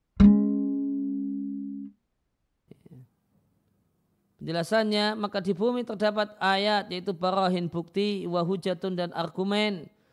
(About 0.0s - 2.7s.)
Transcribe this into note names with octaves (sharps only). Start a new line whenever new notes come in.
G#3 C#4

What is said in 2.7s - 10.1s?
Penjelasannya, maka di bumi terdapat ayat yaitu barahin bukti, wahujatun dan argumen